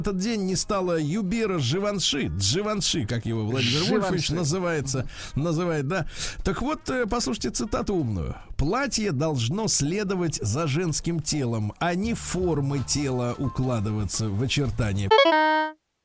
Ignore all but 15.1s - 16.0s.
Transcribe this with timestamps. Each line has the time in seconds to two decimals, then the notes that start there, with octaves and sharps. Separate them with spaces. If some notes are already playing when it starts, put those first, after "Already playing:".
15.11 A4
15.18 C#5
15.25 E4
15.32 D#4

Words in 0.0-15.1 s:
этот день не стало Юбера Живанши. Дживанши, как его Владимир. Вольфович называется. Называет, да. Так вот, э, послушайте цитату умную. Платье должно следовать за женским телом, а не формы тела укладываться в очертания